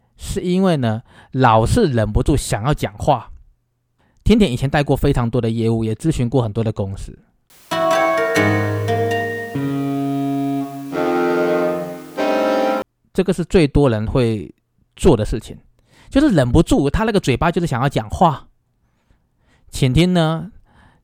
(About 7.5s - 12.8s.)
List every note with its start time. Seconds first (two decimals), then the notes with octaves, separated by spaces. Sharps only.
7.71 E4 F#4
7.91 E4 G4 C#5
8.17 A#4
8.35 G#2 F#5 A#5
8.88 A#3
9.11 A#5
9.55 C#3
10.93 F2 D#3
12.18 G2 G3 A3 C4 C#4 D#4